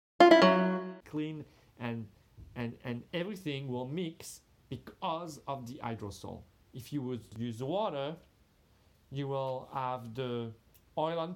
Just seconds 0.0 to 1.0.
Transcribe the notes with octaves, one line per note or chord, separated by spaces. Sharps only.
F4
E4
F#3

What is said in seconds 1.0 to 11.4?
clean and and and everything will mix because of the hydrosol. If you would use water you will have the oil on